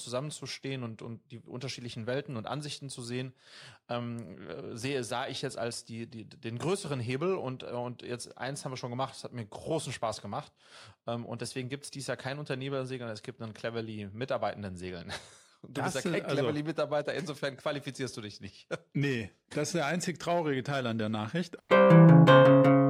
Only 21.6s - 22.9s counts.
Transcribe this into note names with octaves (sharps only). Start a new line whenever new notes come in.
G3 C5
E3
C#3
C#3 C5
C#3
C#3